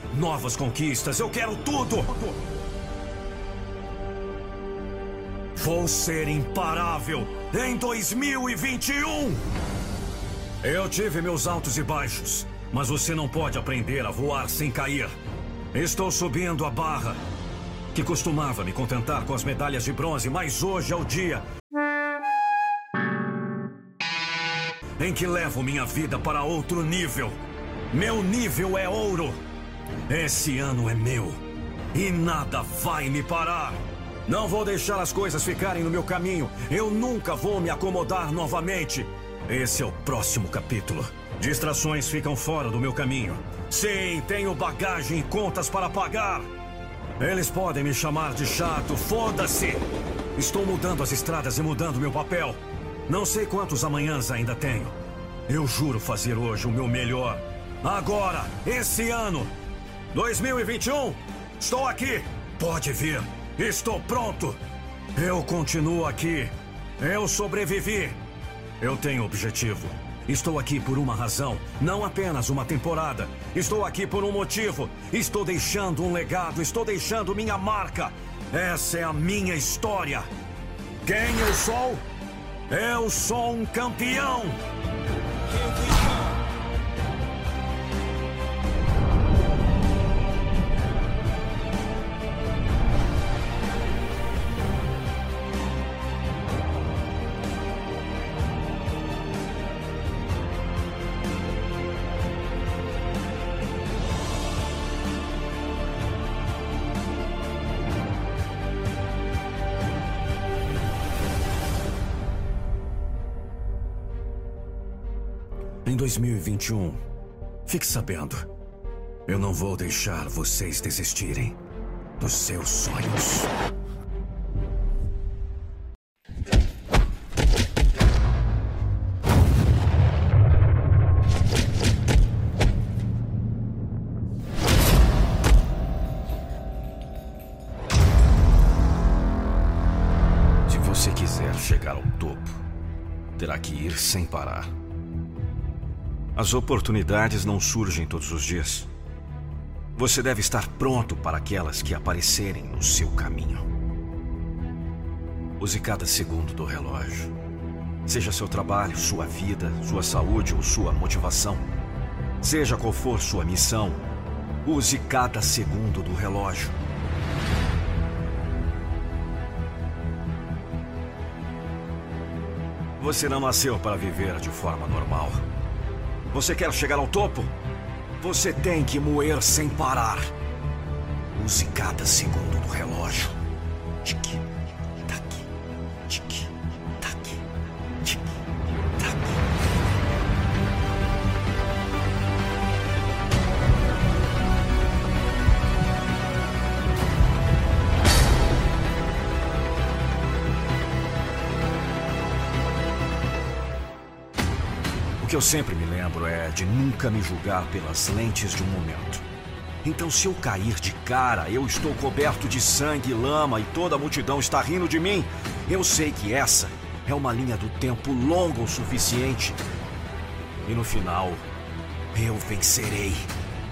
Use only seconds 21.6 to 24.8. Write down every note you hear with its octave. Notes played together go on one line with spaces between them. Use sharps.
D4
G#5
A#2 C#3 F#3 G3 A3
B4 G#5